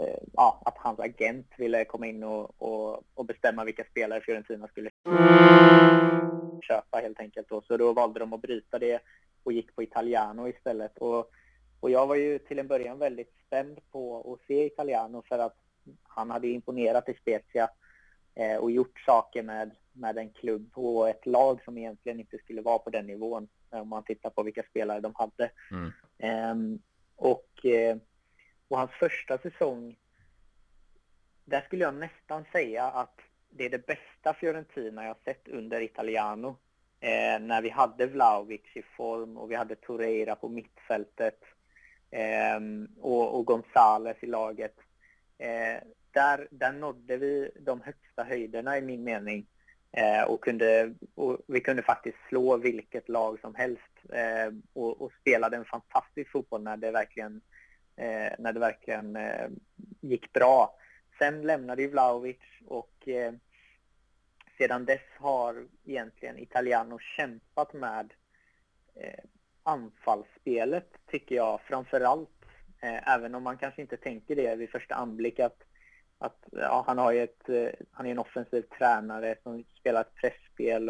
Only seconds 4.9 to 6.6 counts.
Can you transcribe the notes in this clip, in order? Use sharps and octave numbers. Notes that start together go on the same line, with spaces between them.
E3 F3